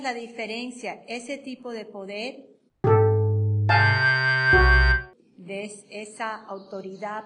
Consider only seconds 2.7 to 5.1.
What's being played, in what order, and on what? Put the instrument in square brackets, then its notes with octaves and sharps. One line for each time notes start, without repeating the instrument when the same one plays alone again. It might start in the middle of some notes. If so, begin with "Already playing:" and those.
[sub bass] G#2 [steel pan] G4 A4
[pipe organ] C3 G6 [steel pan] F5 G#5 A5
[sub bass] B1 [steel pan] F#4